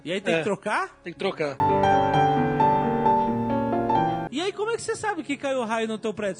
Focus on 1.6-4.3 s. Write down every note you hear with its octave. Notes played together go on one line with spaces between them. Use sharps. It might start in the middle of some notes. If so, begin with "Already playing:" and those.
Already playing: G2 D3 A5
G3
G5
C#4
D3 G5
E2
G3 A5
A#3
G3 A5
A#2
C#4
F4
A5
E3 G5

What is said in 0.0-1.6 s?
E aí tem É. que trocar? Tem que trocar.